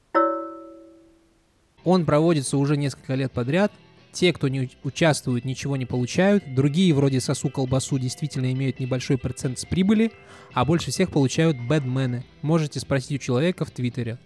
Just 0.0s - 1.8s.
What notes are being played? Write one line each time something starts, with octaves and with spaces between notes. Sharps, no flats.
E4 F#4 C#5 D5 E6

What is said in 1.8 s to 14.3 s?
Он проводится уже несколько лет подряд. Те, кто не у- участвуют, ничего не получают. Другие, вроде Сосу Колбасу, действительно имеют небольшой процент с прибыли. А больше всех получают бэдмены. Можете спросить у человека в Твиттере.